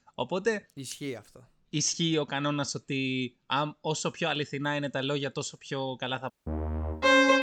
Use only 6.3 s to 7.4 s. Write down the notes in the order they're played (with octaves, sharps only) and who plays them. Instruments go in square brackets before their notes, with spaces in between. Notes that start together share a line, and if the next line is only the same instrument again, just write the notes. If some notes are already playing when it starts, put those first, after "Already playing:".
[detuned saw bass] D#2
[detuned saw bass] C#4 [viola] C5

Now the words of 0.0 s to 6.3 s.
Οπότε Ισχύει αυτό. Ισχύει ο κανόνας ότι αν, όσο πιο αληθινά είναι τα λόγια, τόσο πιο καλά θα